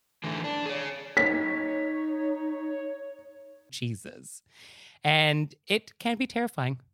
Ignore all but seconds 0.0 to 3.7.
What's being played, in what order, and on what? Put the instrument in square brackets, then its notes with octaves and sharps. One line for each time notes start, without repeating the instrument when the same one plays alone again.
[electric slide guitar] D3 E3 A3
D4
G#4 C#5
[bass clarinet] D#4 [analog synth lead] C#5 [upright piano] B6